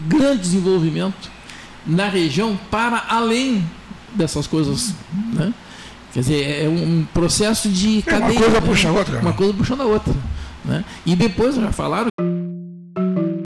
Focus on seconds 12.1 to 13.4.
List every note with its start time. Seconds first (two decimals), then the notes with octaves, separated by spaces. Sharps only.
12.18 F3 F4
12.96 F#3 F#4
13.16 E3 E4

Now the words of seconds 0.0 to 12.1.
grande desenvolvimento na região para além dessas coisas, né? Quer dizer, é um processo de É, uma cadeia. coisa né? puxa a outra, Uma né? coisa puxando a outra. Né? E depois já falaram,